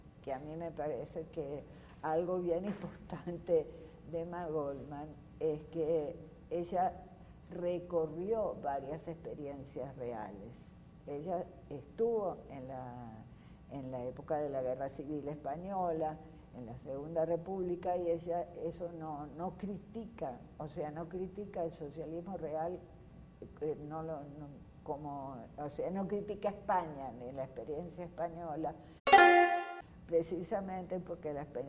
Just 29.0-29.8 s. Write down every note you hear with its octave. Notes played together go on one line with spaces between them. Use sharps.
C#5
G4
F4